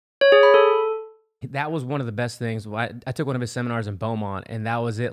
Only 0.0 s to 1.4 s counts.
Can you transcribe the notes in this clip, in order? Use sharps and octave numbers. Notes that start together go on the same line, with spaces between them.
C#5
G#4
B5
A4